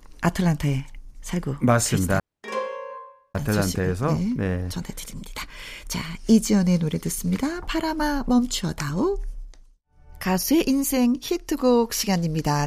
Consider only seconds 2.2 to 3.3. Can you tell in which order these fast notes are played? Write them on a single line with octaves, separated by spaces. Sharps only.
A#4 C#5 C5